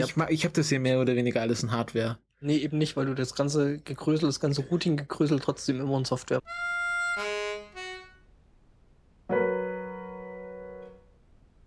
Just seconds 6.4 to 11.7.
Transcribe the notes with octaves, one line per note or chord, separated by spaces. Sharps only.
F5
G#3
F#4
F#3 A#4 B4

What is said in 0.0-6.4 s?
ich, ich habe das hier mehr oder weniger alles in Hardware. Nee, eben nicht, weil du das ganze Gegrösel, das ganze Routing-Gegrösel trotzdem immer in Software